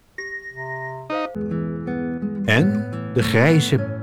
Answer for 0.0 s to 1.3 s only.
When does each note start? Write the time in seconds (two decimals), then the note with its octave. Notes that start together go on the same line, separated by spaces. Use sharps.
0.18 G4 A#6
0.50 C3
1.10 D#4 G#4 C5 F5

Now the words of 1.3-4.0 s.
En de grijze